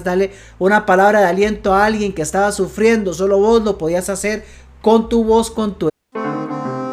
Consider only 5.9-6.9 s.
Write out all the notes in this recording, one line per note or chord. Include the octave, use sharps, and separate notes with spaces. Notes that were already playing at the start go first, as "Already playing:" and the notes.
A3 C4
D3
D#3
D3 C4
C3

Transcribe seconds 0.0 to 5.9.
darle una palabra de aliento a alguien que estaba sufriendo. Solo vos lo podías hacer con tu voz, con tu